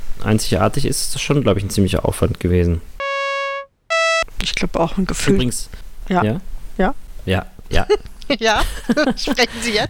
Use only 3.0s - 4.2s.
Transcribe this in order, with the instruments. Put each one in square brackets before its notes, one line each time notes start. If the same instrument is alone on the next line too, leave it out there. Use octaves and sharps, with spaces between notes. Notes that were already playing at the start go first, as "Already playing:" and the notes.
Already playing: [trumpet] C#5
E5